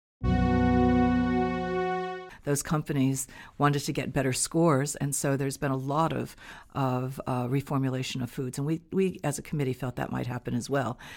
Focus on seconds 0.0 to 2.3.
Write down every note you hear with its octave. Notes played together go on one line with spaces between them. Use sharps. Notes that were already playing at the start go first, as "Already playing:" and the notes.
B1 F#2 F3 B3 F#4